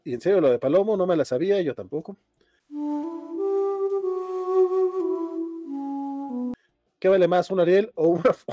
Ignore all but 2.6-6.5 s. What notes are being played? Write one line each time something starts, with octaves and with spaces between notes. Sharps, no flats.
D4
E4
G4
G4
F#4
E4
C#4
B3